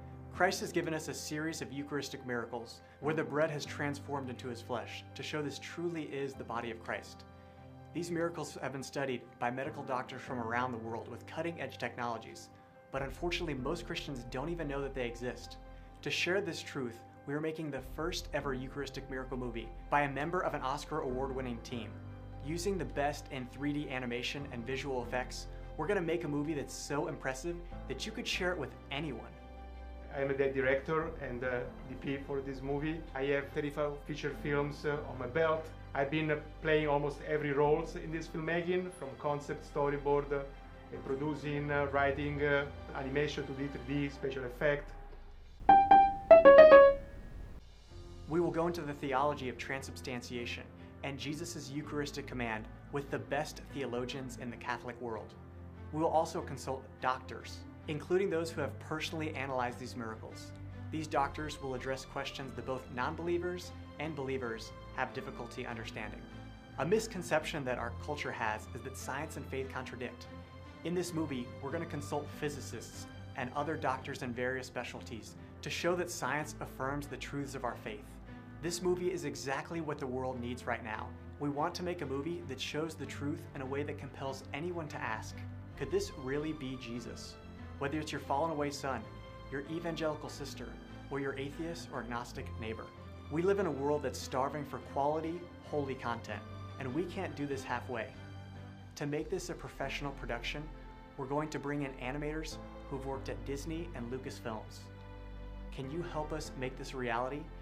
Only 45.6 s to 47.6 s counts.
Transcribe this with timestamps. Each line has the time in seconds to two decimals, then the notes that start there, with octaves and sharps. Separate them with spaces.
45.69 G5
45.91 G5
46.31 E5
46.45 C#5
46.58 D#5
46.71 C#5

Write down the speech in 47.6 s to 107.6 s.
We will go into the theology of transubstantiation and Jesus' Eucharistic command with the best theologians in the Catholic world. We will also consult doctors, including those who have personally analyzed these miracles. These doctors will address questions that both non believers and believers have difficulty understanding. A misconception that our culture has is that science and faith contradict. In this movie, we're going to consult physicists and other doctors in various specialties to show that science affirms the truths of our faith. This movie is exactly what the world needs right now. We want to make a movie that shows the truth in a way that compels anyone to ask could this really be Jesus? Whether it's your fallen away son, your evangelical sister, or your atheist or agnostic neighbor. We live in a world that's starving for quality, holy content, and we can't do this halfway. To make this a professional production, we're going to bring in animators who've worked at Disney and Lucasfilms. Can you help us make this a reality?